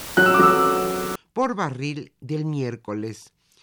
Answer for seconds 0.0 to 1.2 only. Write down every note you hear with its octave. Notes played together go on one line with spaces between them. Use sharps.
F#3 F#6
E6
D6
F#3 E6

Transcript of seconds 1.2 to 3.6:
por barril del miércoles.